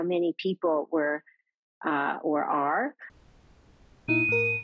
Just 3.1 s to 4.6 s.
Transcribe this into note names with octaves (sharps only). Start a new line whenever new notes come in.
A#2 D#4 E4 D#7
A2 A#4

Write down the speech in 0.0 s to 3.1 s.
many people were uh, or are